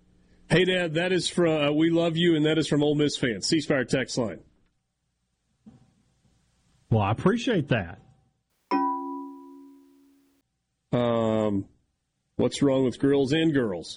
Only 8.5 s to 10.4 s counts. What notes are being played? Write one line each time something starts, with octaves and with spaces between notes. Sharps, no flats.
C#4 F4 B5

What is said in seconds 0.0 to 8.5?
Hey, Dad, that is from uh, We Love You, and that is from Ole Miss fans. C Spire text line. Well, I appreciate that.